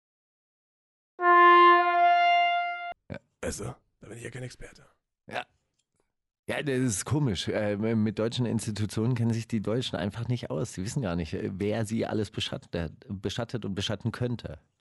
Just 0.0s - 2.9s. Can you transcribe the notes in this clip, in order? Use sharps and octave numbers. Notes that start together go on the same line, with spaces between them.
F4
F5